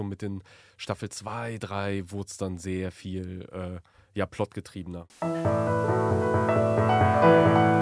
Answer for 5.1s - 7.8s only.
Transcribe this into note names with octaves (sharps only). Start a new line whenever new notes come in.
E3 E5
A2 D5
A2 B4
A4
A2 F#4
A2
B4
A2
E5
A2 D5
A2
F#5
A2
D5
E3 B4
D5
B4
A2
F#5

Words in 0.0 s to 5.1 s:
mit den Staffel 2, 3 wurde es dann sehr viel, äh, ja, plotgetriebener.